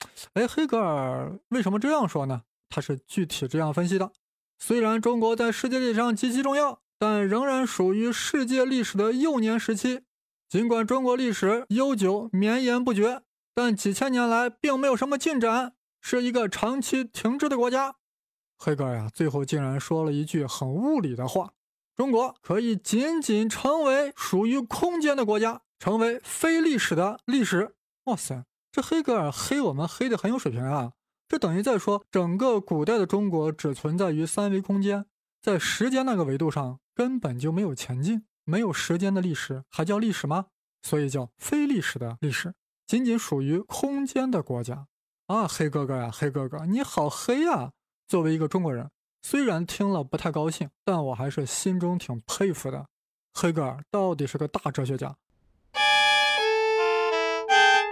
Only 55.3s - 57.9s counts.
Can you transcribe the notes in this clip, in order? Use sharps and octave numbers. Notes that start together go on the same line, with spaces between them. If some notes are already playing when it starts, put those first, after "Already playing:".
D5 G#5
A4
F4
E4
G#4 G5 A5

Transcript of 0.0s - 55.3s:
哎，黑格尔为什么这样说呢？他是具体这样分析的：虽然中国在世界历史上极其重要，但仍然属于世界历史的幼年时期。尽管中国历史悠久绵延不绝，但几千年来并没有什么进展，是一个长期停滞的国家。黑格尔呀，最后竟然说了一句很物理的话。中国可以仅仅成为属于空间的国家，成为非历史的历史。哇塞，这黑格尔黑我们黑的很有水平啊！这等于在说，整个古代的中国只存在于三维空间，在时间那个维度上根本就没有前进，没有时间的历史还叫历史吗？所以叫非历史的历史，仅仅属于空间的国家啊！黑哥哥呀，黑哥哥，你好黑呀！作为一个中国人。虽然听了不太高兴，但我还是心中挺佩服的。黑格尔到底是个大哲学家，